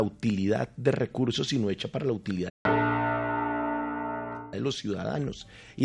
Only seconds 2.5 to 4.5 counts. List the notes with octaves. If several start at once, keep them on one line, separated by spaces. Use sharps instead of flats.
A#1 A4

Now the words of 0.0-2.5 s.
utilidad de recursos, sino hecha para la utilidad